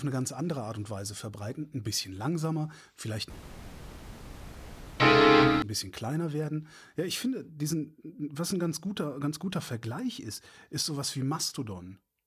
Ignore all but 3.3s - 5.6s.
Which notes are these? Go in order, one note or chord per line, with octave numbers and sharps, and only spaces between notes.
C#2 C3 D#4 F4 G#4 A4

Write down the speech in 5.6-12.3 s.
ein bisschen kleiner werden. Ja, ich finde, diesen, was ein ganz guter, ganz guter Vergleich ist, ist sowas wie Mastodon.